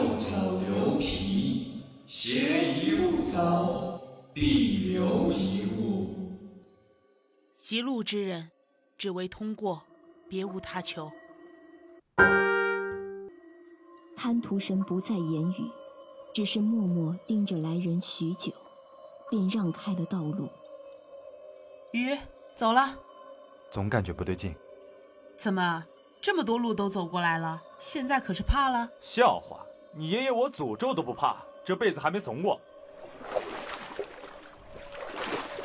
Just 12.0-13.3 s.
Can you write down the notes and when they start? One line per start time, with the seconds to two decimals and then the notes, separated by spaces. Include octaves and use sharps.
12.19 G3 G4 A#4 F6 G6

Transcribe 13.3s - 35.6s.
贪图神不再言语，只是默默盯着来人许久，便让开了道路。雨，走了。总感觉不对劲。怎么这么多路都走过来了？现在可是怕了？笑话，你爷爷我诅咒都不怕，这辈子还没怂过。